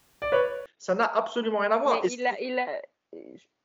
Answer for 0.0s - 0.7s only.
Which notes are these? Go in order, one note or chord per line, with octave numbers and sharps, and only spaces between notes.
D5
B4 C#5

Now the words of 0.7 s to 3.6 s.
Ça n'a absolument rien à voir. il a, il a...